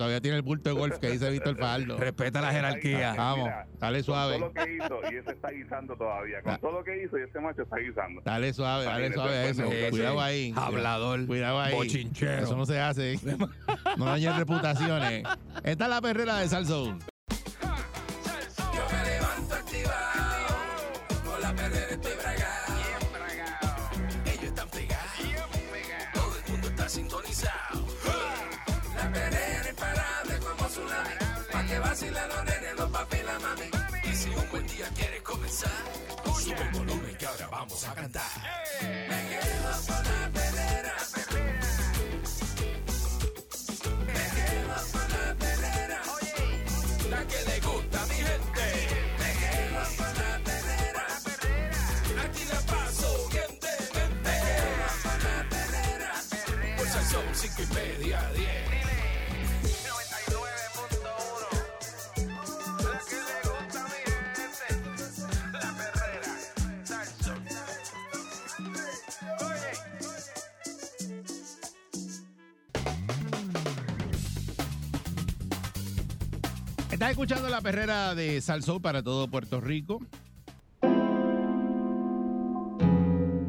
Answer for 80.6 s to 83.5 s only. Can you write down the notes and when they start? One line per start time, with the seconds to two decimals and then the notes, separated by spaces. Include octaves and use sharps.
80.83 F3 G#3 B3 C4 E4 F4
82.80 F2 C#3 E3